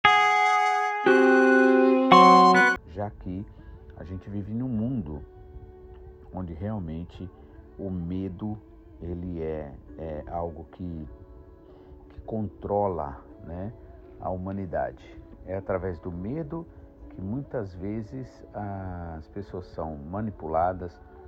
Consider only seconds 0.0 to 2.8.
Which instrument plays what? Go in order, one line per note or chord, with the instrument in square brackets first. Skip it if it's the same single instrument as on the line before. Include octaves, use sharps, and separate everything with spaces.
[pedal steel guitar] G#4 [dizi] F#5
[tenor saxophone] C4 [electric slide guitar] F#4 G4 [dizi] F#6
[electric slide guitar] F#3 [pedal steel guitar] F#5 C#6 [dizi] C6
[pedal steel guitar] B3 [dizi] F#6